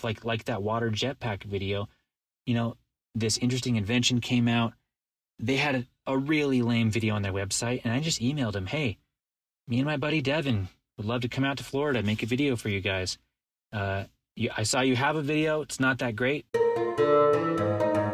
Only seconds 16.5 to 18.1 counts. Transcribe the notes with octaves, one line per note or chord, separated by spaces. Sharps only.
A#4
F4
D3
E3
G#2
D#4
G#2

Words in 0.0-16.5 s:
Like like that water jetpack video, you know, this interesting invention came out. They had a, a really lame video on their website, and I just emailed them, "Hey, me and my buddy Devin would love to come out to Florida make a video for you guys." Uh, you, I saw you have a video. It's not that great.